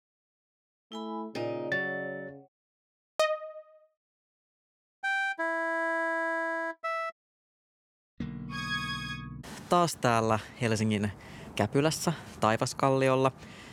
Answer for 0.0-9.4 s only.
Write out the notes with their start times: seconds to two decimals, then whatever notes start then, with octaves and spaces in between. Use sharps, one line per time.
0.92 A3 E4 G#5 B5
1.35 A#2 C#3 D#4 D5 D#5
1.72 F#3 A6
3.19 D#5
5.04 G5
5.39 E4
6.84 E5
8.20 B1 D3 A#3
8.51 C#6 D#6 G#6